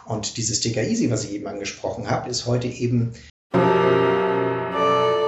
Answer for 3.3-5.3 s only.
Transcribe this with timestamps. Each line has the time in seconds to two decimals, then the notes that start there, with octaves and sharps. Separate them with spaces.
3.54 F#2 B2 F3 G4 A#4
4.73 A4 D5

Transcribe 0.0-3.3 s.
Und dieses Sticker Easy, was ich eben angesprochen habe, ist heute eben